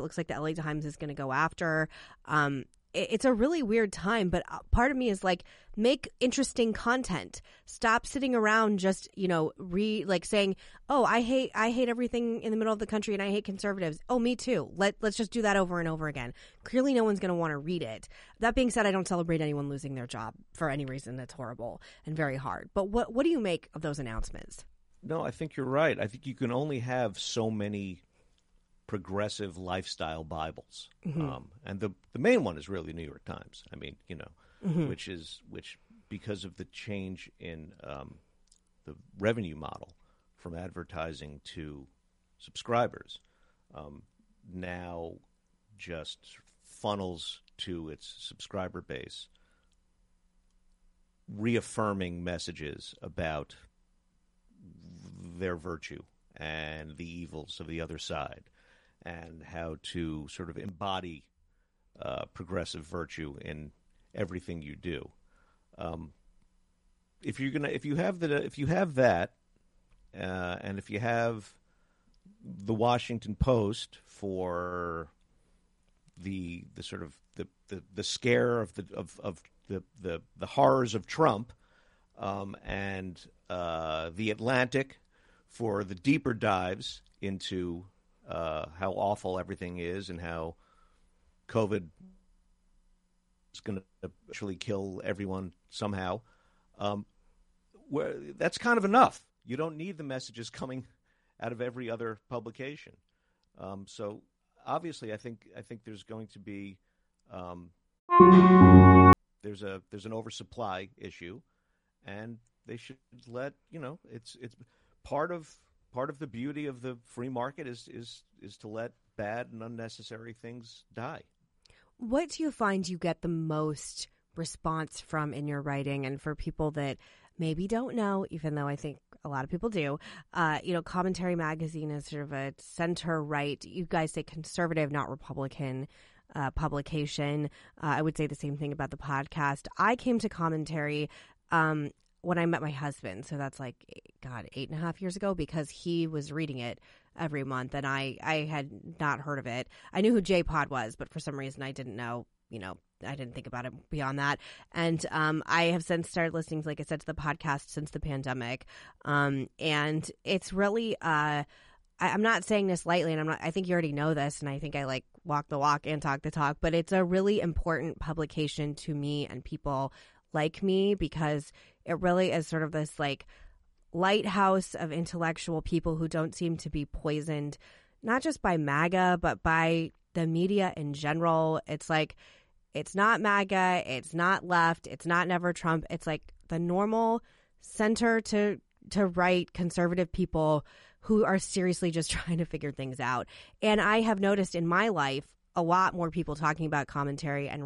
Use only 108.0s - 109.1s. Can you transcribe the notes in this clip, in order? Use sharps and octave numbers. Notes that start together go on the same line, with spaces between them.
F4
F#3 F#4
F#2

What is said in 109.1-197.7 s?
there's a there's an oversupply issue, and they should let you know it's it's part of part of the beauty of the free market is is is to let bad and unnecessary things die. What do you find you get the most response from in your writing? And for people that maybe don't know, even though I think a lot of people do, uh, you know, Commentary Magazine is sort of a center right. You guys say conservative, not Republican. Uh, publication. Uh, I would say the same thing about the podcast. I came to commentary um, when I met my husband. So that's like, God, eight and a half years ago because he was reading it every month and I, I had not heard of it. I knew who J Pod was, but for some reason I didn't know, you know, I didn't think about it beyond that. And um, I have since started listening, like I said, to the podcast since the pandemic. Um, and it's really, uh, I, I'm not saying this lightly, and I'm not. I think you already know this, and I think I like walk the walk and talk the talk. But it's a really important publication to me and people like me because it really is sort of this like lighthouse of intellectual people who don't seem to be poisoned, not just by MAGA, but by the media in general. It's like, it's not MAGA, it's not left, it's not never Trump. It's like the normal center to to right conservative people who are seriously just trying to figure things out. And I have noticed in my life a lot more people talking about commentary and